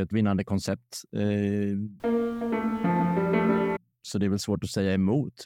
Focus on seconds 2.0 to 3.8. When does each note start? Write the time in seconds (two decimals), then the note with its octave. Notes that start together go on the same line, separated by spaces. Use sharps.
2.04 A#3
2.41 A#3
2.52 A3
2.84 F3
3.00 F3
3.17 G3
3.33 A3
3.49 G3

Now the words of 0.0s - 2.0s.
ett vinnande koncept. Eh,